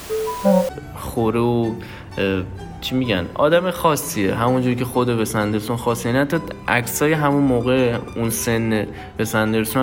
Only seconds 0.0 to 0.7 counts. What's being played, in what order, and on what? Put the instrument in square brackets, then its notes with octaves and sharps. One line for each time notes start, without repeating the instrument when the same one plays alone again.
[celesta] A4
B5
[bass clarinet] G3 [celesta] C5
[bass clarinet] F#3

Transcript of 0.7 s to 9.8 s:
خوره و چی میگن؟ آدم خاصیه. همونجوری که خود به سندرسون خاصیه یعنی حتی عکسای همون موقع اون سن به سندرسون